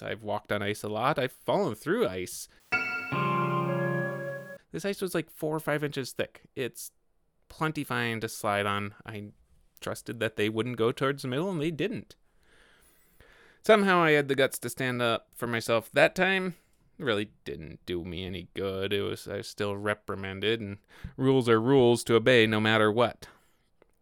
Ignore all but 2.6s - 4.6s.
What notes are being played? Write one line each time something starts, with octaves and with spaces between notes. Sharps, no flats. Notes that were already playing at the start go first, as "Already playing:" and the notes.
F6 C#7 E7
C#3 F3 G3 C6
C#5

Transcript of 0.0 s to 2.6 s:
I've walked on ice a lot. I've fallen through ice.